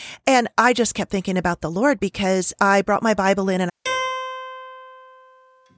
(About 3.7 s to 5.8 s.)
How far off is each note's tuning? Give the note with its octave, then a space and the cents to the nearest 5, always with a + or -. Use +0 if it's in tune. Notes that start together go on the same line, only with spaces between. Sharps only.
C5 -20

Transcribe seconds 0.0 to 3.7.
And I just kept thinking about the Lord because I brought my Bible in and